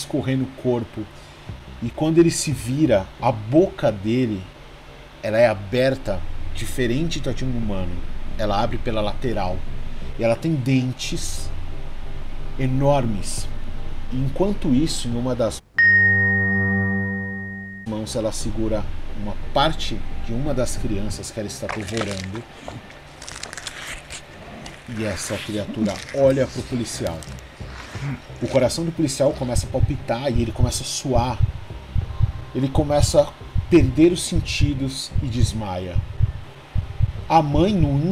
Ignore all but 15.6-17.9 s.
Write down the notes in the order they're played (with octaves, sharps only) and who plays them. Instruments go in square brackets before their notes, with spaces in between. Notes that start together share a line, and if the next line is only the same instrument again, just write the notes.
[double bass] G2 [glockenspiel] A#6